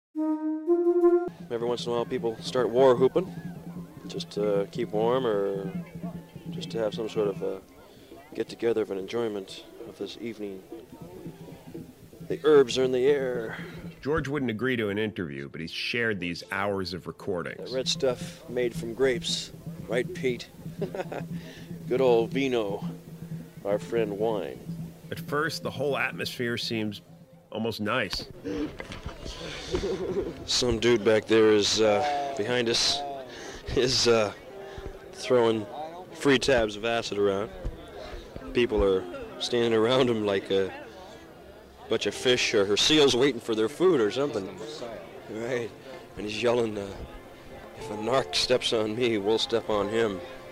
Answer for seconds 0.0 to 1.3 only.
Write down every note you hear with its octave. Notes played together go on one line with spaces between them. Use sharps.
D#4
F4
F4
F4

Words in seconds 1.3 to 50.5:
Every once in a while, people start war whooping just to keep warm or just to have some sort of a get together of an enjoyment of this evening. The herbs are in the air. George wouldn't agree to an interview, but he's shared these hours of recordings. That red stuff made from grapes, right, Pete? Good old vino, our friend wine. At first, the whole atmosphere seems almost nice. Some dude back there is uh, behind us, is uh, throwing free tabs of acid around. People are standing around him like a bunch of fish or her seals waiting for their food or something. Right. And he's yelling, uh, if a narc steps on me, we'll step on him.